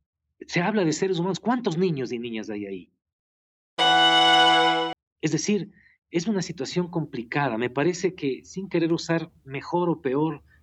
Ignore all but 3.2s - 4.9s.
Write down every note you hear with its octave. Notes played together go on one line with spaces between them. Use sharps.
E3 F#5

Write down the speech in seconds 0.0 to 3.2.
Se habla de seres humanos, ¿cuántos niños y niñas hay ahí?